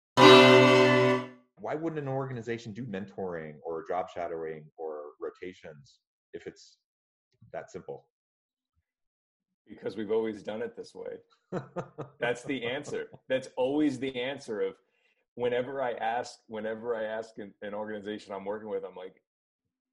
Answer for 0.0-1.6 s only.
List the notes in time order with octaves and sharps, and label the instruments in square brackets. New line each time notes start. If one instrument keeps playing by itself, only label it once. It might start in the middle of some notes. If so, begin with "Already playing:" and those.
[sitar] B2 D4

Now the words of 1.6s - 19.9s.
why wouldn't an organization do mentoring or job shadowing or rotations if it's that simple? Because we've always done it this way. That's the answer. That's always the answer of whenever I ask whenever I ask an, an organization I'm working with, I'm like,